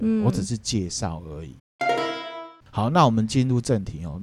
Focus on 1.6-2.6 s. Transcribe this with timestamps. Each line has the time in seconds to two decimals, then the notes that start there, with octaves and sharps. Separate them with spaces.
1.81 F5
1.89 A#4
1.97 E4